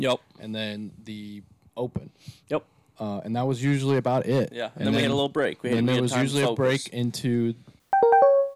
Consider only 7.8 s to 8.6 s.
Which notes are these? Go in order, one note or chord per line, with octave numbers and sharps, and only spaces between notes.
G5
A#4
G5
C#5